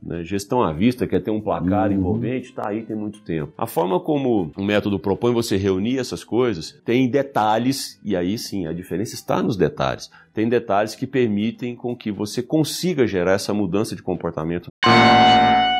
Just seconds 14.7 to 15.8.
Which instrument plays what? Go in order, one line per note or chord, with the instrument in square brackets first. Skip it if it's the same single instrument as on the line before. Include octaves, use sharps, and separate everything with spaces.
[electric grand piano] A1 A#2 C6 [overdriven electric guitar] F#5